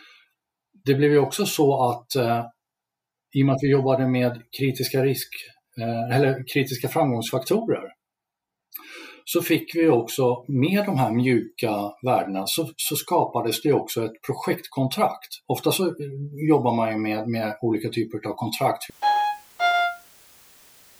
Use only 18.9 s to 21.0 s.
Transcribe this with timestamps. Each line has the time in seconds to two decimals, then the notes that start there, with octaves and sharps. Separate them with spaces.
19.03 G#5
19.60 F5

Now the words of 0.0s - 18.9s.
Det blev ju också så att eh, i och med att vi jobbade med kritiska, risk, eh, eller kritiska framgångsfaktorer så fick vi också med de här mjuka värdena så, så skapades det också ett projektkontrakt. Ofta så eh, jobbar man ju med, med olika typer av kontrakt.